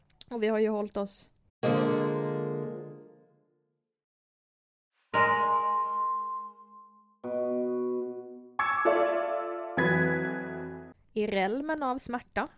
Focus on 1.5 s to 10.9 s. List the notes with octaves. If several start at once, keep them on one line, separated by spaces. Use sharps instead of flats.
D3 F3 G#3 A#3
G#3 A#4 C6
B2
C#6 D6 E6 G#6 C#7
F4 A4 D5 E5
F2 E3 F#3 B4 G#6 B6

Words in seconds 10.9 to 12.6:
i relmen av smärta.